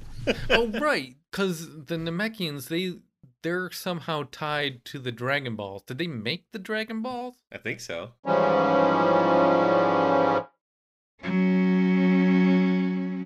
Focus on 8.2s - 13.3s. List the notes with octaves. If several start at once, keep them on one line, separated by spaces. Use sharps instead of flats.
G#2 E3 F3 G3 C#4
F#3 C#4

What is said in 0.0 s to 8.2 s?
oh right, because the Namekians they they're somehow tied to the Dragon Balls. Did they make the Dragon Balls, I think so.